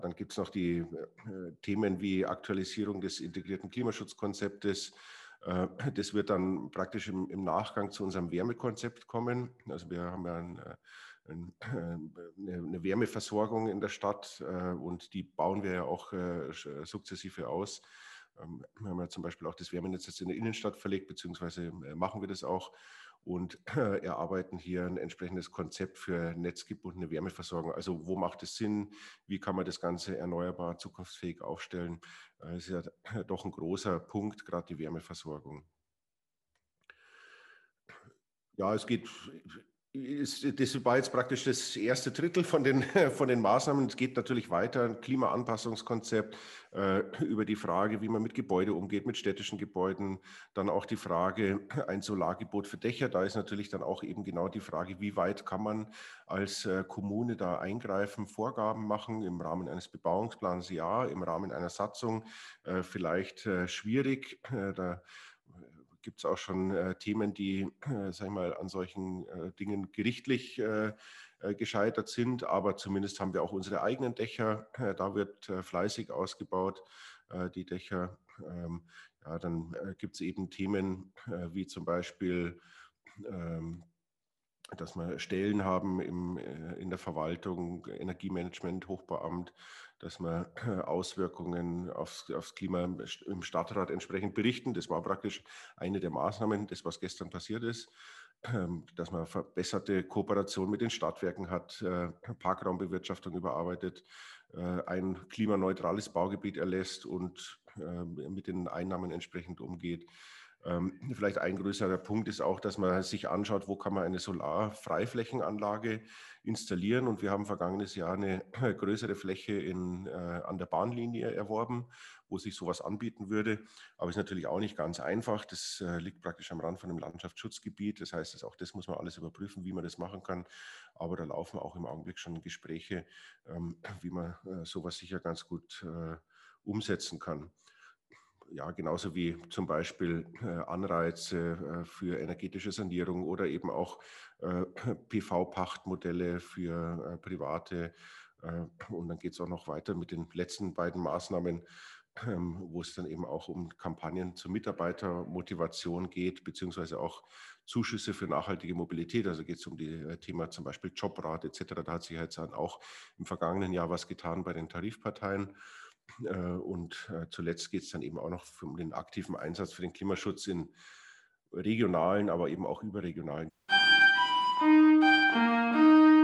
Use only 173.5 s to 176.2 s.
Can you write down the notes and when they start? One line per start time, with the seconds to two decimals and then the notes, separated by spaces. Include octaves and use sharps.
173.70 G5 G6
174.15 B5
174.59 D#4
175.02 G5
175.32 A#3
175.73 D#4